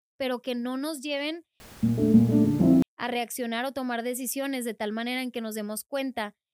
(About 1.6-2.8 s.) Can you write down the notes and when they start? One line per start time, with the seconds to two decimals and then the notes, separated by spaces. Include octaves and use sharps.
1.83 A#2
1.98 A3 D4
2.14 A#2
2.29 A3 D4
2.44 D3
2.60 F3 C4 E4